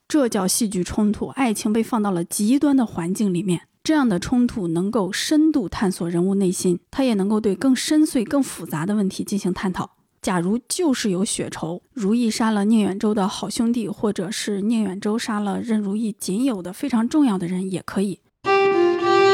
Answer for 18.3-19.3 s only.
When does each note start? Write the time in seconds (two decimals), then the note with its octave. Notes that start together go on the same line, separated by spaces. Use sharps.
18.46 G4
18.74 F4
19.02 G4